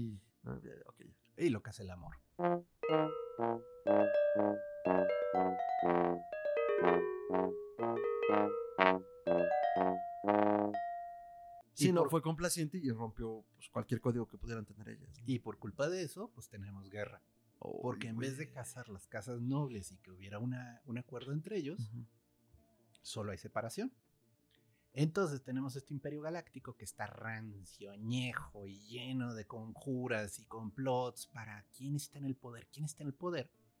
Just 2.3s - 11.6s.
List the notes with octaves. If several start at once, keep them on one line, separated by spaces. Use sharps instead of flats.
F3
A#4
D#3 B4
A#2
G#2 D5
D#5
D5
G#2
F#2 D#5
D5
B4
B4
F#2 F#5
F5
F#5
F2 F5
D#5
D5
A#4
G#4
F2 F#4
G#4
F#2
A#2 A#4
G#4
A#4
A#4
G#2 B4
F#2
F2 D5
D#5
F#5
F5
F#2 F5
G#2
F5